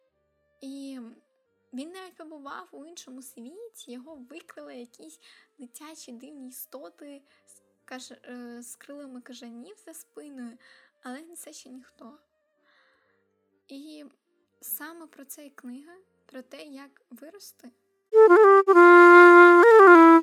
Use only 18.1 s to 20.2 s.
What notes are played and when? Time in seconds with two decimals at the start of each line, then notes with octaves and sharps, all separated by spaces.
18.14 A4
18.29 F4
18.36 A4
18.44 G4
18.67 G4
18.74 F4
19.63 A#4
19.71 A4
19.79 G4
19.87 F4
19.95 E4